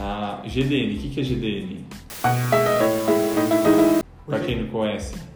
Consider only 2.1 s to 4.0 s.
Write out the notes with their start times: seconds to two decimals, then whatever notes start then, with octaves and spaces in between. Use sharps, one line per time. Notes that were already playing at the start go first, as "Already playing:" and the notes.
2.24 B2 F#5
2.52 G#3 E5
2.66 D#5
2.80 A2 C#5
3.08 G#3 E4
3.36 A2 D#4
3.51 E4
3.65 E3 G#3 D#4
3.78 E4